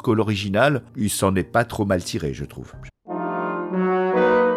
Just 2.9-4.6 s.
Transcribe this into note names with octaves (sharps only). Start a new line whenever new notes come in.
F3 G3 A3 D4 D#4 F4
F#3
A#3 D#4 B4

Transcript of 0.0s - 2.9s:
que l'original. Il s'en est pas trop mal tiré, je trouve. Je